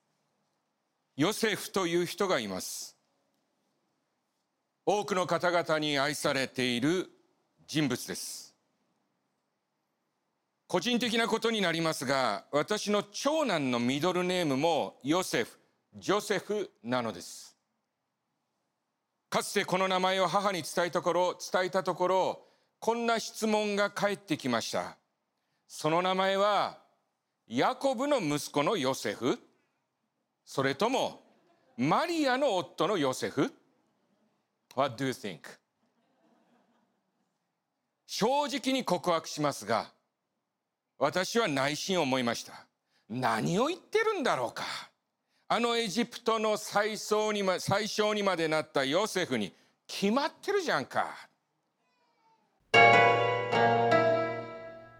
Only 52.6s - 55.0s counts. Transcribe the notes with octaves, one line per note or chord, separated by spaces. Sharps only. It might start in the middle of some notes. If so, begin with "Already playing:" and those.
A#2 G3 A#3 C#5
B4
A#2 F#3 A#3
E4